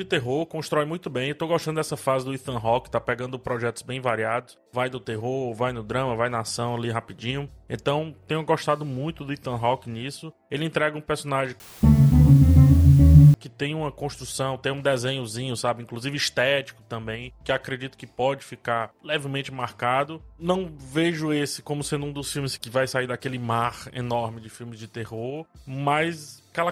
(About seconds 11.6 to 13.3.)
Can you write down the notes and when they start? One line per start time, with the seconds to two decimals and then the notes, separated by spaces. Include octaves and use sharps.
11.83 D2 A3
11.97 C#3
12.12 D2 B3
12.26 C#3 C#4
12.41 E2 C4
12.55 C#3 C4
12.70 E2 C#4
12.85 C#3
12.99 D#2 C#4
13.13 D3
13.18 C#4